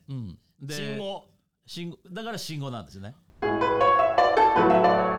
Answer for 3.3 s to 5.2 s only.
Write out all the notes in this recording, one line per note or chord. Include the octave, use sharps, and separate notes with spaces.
A2 G#3 G#4
B4
C#5
E5
D5
A4
A2 F#3 A3 B4
E5
D5
C#5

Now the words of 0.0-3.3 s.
うん、で信号信号だから信号なんですね。